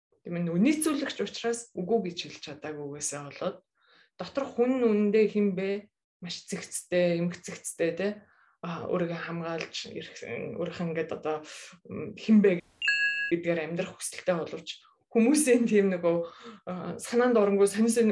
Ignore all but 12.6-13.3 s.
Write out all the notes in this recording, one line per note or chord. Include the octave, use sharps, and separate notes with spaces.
G#6 E7 F7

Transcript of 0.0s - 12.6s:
Тийм ээ нийцүүлэгч учраас үгүй гэж хэлж чадаагүйгээсээ болоод дотор хүн үнэндээ хин бэ? Маш зэгцтэй, эмгцэгцтэй те а өөрийгөө хамгаалж өөрийнх ингээд одоо хинбэ